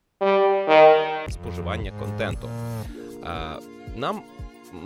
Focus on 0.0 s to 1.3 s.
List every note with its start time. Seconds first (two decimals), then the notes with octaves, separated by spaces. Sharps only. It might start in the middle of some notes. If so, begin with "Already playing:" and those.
0.21 G3
0.68 D#3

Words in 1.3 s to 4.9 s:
споживання контенту. Нам